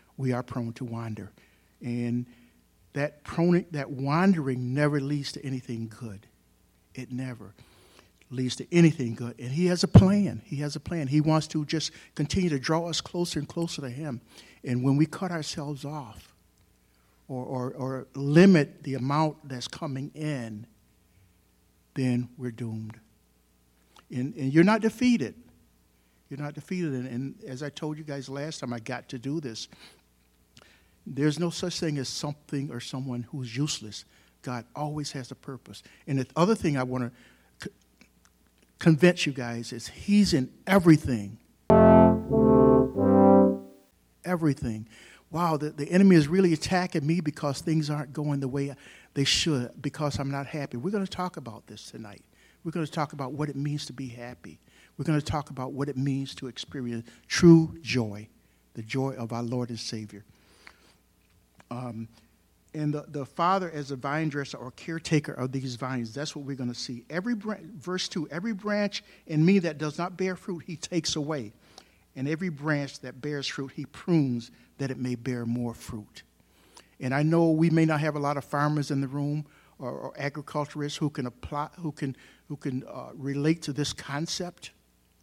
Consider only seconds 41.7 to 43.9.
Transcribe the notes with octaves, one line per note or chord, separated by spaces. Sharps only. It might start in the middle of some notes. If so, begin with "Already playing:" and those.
Already playing: F2 C3 A3
D2 C3 A3
G2 G3 C4